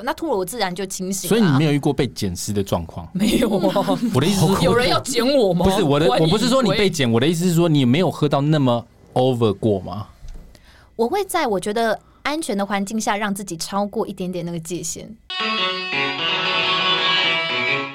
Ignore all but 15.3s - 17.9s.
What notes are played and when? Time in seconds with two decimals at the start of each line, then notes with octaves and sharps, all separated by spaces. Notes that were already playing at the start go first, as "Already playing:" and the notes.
Already playing: F#4
15.40 A3
15.58 F#3
15.93 C#3
16.19 E3
16.28 F#3
16.37 E3
16.45 F#3 A4
16.54 E3
16.63 F#3 C#5
16.73 E3
16.81 F#3 B4
16.90 E3
16.98 F#3 E4
17.07 E3
17.16 F#3
17.24 E3
17.51 B2
17.69 C#3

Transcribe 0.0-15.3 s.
那吐了，我自然就清醒。所以你没有遇过被捡尸的状况？没有。我的意思是，有人要捡我吗？不是我的，我不是说你被捡，我的意思是说你没有喝到那么 over 过吗？我会在我觉得安全的环境下，让自己超过一点点那个界限。